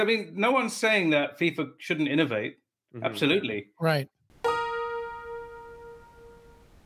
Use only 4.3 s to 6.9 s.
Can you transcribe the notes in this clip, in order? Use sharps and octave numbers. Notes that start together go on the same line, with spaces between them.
A#4 A#5 D#6